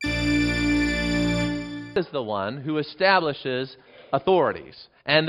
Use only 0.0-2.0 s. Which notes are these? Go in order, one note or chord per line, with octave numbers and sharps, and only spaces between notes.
A#1 D4 A6 D7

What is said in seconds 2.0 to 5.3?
is the one who establishes authorities, and